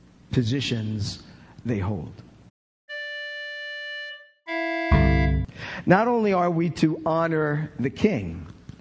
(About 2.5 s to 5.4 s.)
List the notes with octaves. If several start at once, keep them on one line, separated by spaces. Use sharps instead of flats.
D5
E4 E5 F5
C2 G2 D3